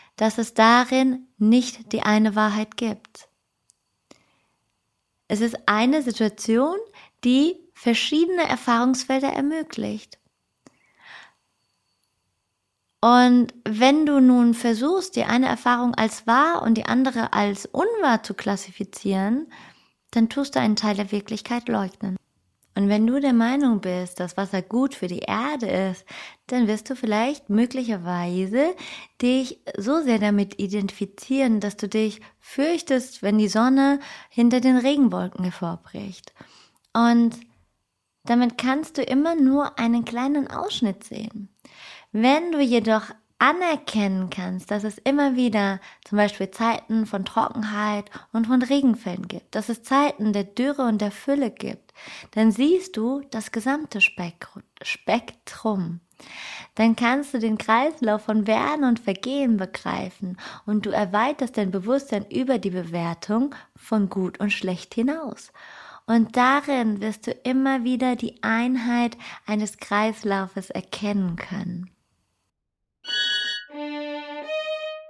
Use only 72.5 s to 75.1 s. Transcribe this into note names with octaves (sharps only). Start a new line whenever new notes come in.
F#6 G#6 A#6
D4
D#5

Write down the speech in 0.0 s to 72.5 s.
dass es darin nicht die eine Wahrheit gibt. Es ist eine Situation, die verschiedene Erfahrungsfelder ermöglicht. Und wenn du nun versuchst, die eine Erfahrung als wahr und die andere als unwahr zu klassifizieren, dann tust du einen Teil der Wirklichkeit leugnen. Und wenn du der Meinung bist, dass Wasser gut für die Erde ist, dann wirst du vielleicht möglicherweise dich so sehr damit identifizieren, dass du dich fürchtest, wenn die Sonne hinter den Regenwolken hervorbricht. Und damit kannst du immer nur einen kleinen Ausschnitt sehen. Wenn du jedoch anerkennen kannst, dass es immer wieder zum Beispiel Zeiten von Trockenheit und von Regenfällen gibt, dass es Zeiten der Dürre und der Fülle gibt, dann siehst du das gesamte Spektrum. Dann kannst du den Kreislauf von Werden und Vergehen begreifen und du erweiterst dein Bewusstsein über die Bewertung von gut und schlecht hinaus. Und darin wirst du immer wieder die Einheit eines Kreislaufes erkennen können.